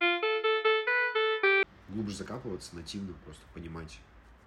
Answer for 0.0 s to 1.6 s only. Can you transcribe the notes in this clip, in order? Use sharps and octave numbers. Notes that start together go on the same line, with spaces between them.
F4
A4
A4
A4
B4
A4
G4